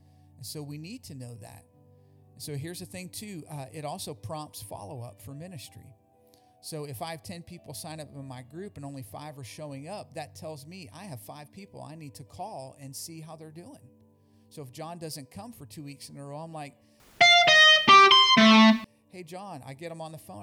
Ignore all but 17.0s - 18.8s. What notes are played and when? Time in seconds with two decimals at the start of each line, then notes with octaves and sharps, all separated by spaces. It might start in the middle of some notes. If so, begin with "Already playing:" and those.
17.21 F5
17.48 D#5
17.89 G4
18.12 C6
18.37 A3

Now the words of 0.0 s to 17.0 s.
And so we need to know that. So here's the thing, too uh, it also prompts follow up for ministry. So if I have 10 people sign up in my group and only five are showing up, that tells me I have five people I need to call and see how they're doing. So if John doesn't come for two weeks in a row, I'm like,